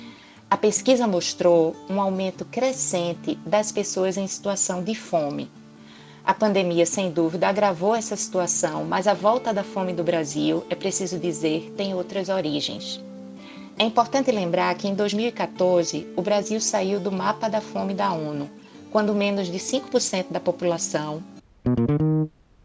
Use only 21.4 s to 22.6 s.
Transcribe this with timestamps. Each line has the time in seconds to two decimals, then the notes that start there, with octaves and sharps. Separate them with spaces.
21.66 B2
21.77 A#2
21.89 D3
22.00 D#3